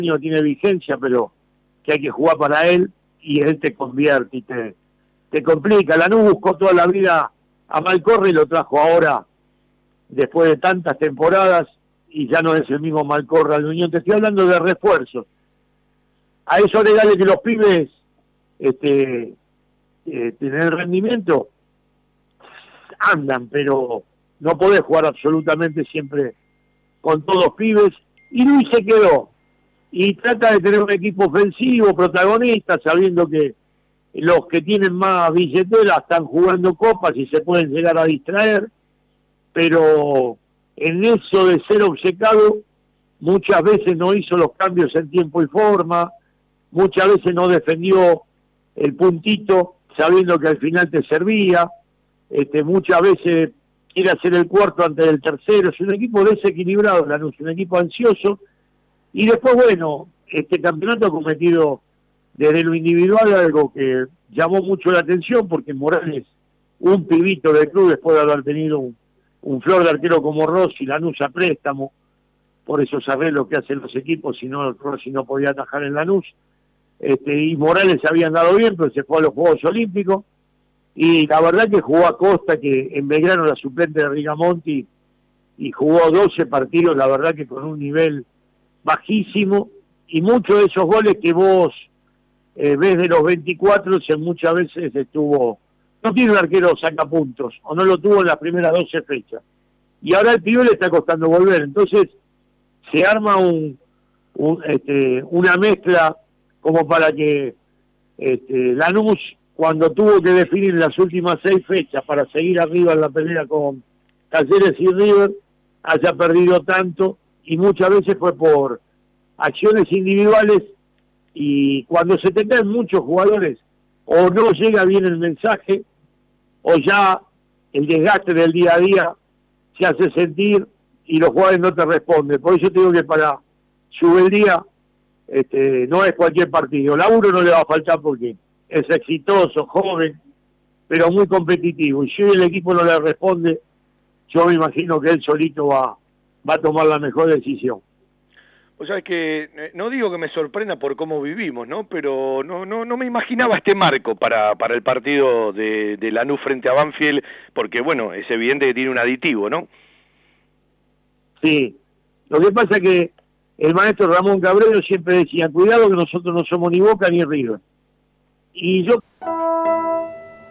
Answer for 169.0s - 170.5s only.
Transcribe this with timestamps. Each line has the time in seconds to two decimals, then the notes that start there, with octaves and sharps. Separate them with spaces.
169.22 F#5
169.26 E4 E5
169.65 E5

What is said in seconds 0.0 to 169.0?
años, tiene vigencia, pero que hay que jugar para él y él te convierte y te, te complica. Lanús buscó toda la vida a Malcorre y lo trajo ahora, después de tantas temporadas, y ya no es el mismo Malcorre al Unión. Te estoy hablando de refuerzos. A eso le dale que los pibes este, eh, rendimiento, andan, pero no podés jugar absolutamente siempre con todos pibes. Y Luis se quedó. Y trata de tener un equipo ofensivo, protagonista, sabiendo que los que tienen más billetera están jugando copas y se pueden llegar a distraer. Pero en eso de ser obcecado, muchas veces no hizo los cambios en tiempo y forma, muchas veces no defendió el puntito sabiendo que al final te servía, este, muchas veces quiere hacer el cuarto antes del tercero, es un equipo desequilibrado, Lanús, un equipo ansioso, y después, bueno, este campeonato ha cometido desde lo individual algo que llamó mucho la atención, porque Morales, un pibito del club, después de haber tenido un, flor de arquero como Rossi, Lanús a préstamo, por eso lo que hacen los equipos, si no Rossi no podía atajar en Lanús, este, y Morales se había andado bien, pero se fue a los Juegos Olímpicos, y la verdad que jugó a Costa, que en Belgrano la suplente de Rigamonti, y jugó 12 partidos, la verdad que con un nivel bajísimo, y muchos de esos goles que vos eh, ves de los 24, se muchas veces estuvo, no tiene un arquero saca puntos, o no lo tuvo en las primeras 12 fechas. Y ahora el pibe le está costando volver, entonces se arma un, este, una mezcla como para que este, Lanús, cuando tuvo que definir las últimas seis fechas para seguir arriba en la pelea con Talleres y River, haya perdido tanto y muchas veces fue por acciones individuales y cuando se te caen muchos jugadores o no llega bien el mensaje o ya el desgaste del día a día se hace sentir y los jugadores no te responden. Por eso te digo que para su día este, no es cualquier partido. Laburo no le va a faltar porque es exitoso, joven, pero muy competitivo. Y si el equipo no le responde, yo me imagino que él solito va, va a tomar la mejor decisión. O sea, es que eh, no digo que me sorprenda por cómo vivimos, ¿no? Pero no, no, no me imaginaba este marco para, para el partido de, de Lanús frente a Banfield, porque bueno, es evidente que tiene un aditivo, ¿no? Sí, lo que pasa es que el maestro Ramón Cabrero siempre decía, cuidado que nosotros no somos ni Boca ni River. Y yo